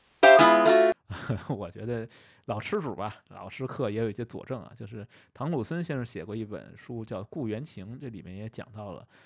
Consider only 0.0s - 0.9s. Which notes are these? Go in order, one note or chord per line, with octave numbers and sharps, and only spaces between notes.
G4 C5 E5 F5 G5
G#3 B3 E4 F4
A3 F4 F#4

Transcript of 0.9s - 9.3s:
我觉得老吃主吧，老吃客也有一些佐证啊。就是唐鲁孙先生写过一本书叫《故园情》，这里面也讲到了